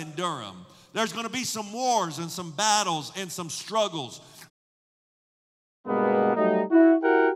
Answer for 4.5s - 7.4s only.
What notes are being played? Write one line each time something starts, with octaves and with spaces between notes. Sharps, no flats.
G2 B2 G#3 A#3 B3
F#3 G3 A3 D#4
E4 F#4
E4 F#4 G4 A#4 F#5 G5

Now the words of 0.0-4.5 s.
endure them. There's going to be some wars and some battles and some struggles,